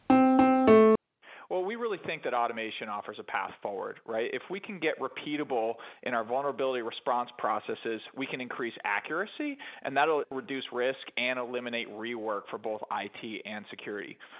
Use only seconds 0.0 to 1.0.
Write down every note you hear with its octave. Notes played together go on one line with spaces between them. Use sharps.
C4
C4
A3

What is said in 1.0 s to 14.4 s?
Well, we really think that automation offers a path forward, right? If we can get repeatable in our vulnerability response processes, we can increase accuracy, and that'll reduce risk and eliminate rework for both IT and security.